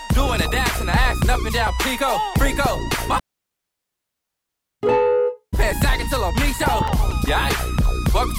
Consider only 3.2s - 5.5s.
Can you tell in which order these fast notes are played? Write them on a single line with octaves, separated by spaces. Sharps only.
G#4 B4 A5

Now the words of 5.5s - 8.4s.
pants sagging till I'm me show. Yeah, welcome